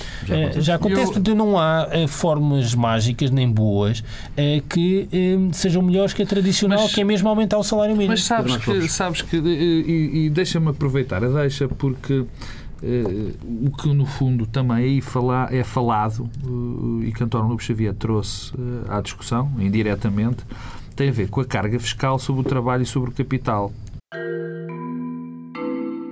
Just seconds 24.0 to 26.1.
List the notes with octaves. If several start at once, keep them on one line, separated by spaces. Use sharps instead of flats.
E3 F4 G4 A#4
B3
A3 A#3 C4 D4 E4 B4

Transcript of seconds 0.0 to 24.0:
já eh, acontece. Já acontece. Eu... Portanto, não há eh, fórmulas mágicas nem boas que sejam melhores que a tradicional, mas, que é mesmo aumentar o salário mínimo. Mas sabes que, sabes que e, e deixa-me aproveitar a deixa, porque o que no fundo também fala, é falado uh, e que António Lopes Xavier trouxe uh, à discussão, indiretamente, tem a ver com a carga fiscal sobre o trabalho e sobre o capital